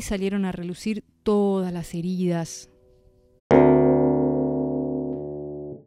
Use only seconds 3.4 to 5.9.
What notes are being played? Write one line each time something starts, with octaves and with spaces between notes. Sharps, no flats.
D2 C4 A#4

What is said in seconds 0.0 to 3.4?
salieron a relucir todas las heridas